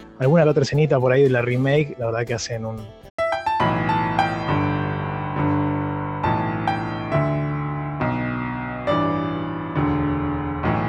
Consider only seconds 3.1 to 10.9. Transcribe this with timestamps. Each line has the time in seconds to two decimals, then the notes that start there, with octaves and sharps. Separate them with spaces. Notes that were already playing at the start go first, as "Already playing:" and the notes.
3.18 E5
3.32 G5
3.46 A5
3.60 B1 A2 E3 B5
3.89 A5
4.19 G5
4.48 G1 G2 D3
5.36 G1 G2 D3
6.23 B1 A2 E3 A5
6.67 G5
7.12 D2 D3 E5
8.00 B1 B2
8.87 A1 G2 E3 D5
9.76 E1 D2 D3
10.63 B1 A2 E3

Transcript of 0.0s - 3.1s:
alguna otra escenita por ahí de la remake, la verdad que hacen un,